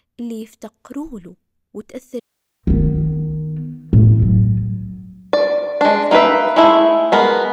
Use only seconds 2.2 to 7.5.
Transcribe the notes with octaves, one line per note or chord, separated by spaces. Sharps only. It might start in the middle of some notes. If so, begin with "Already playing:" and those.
D#3 B3
A2
F#3
D5
G#3 D4
A#3 D#4 G#4 B4 E5
G#3 A3 E4
G#3 B3 A#4